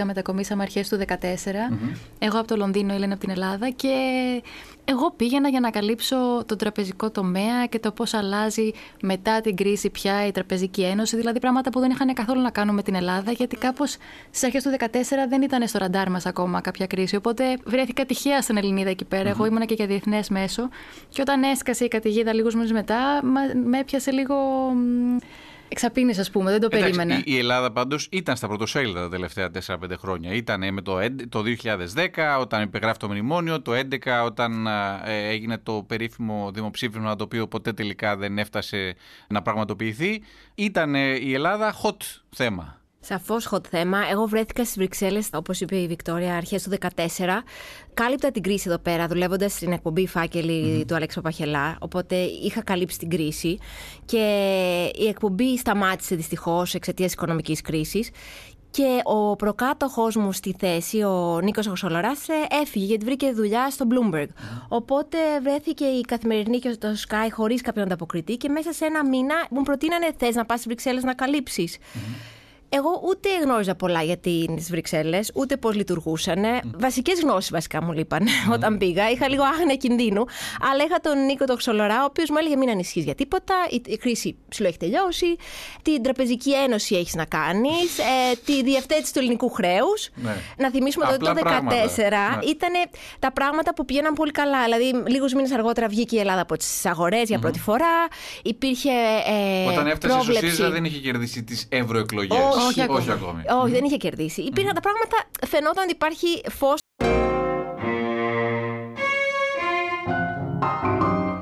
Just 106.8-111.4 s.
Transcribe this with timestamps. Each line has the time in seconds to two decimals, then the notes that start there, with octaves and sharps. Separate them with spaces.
107.01 A#1 D#3 F#3 A#3 C4 G5
107.79 A#2
108.97 C#5
109.58 F4
110.06 A#1 C4 F5 F#5 F#6
110.36 A#1 C#3
110.62 G5 A5 A#5 C6 D#6 E6
110.82 C2 G#2 F#4 A5 C6 D7
111.01 F#1 C#4 D#4 G4 C6 D6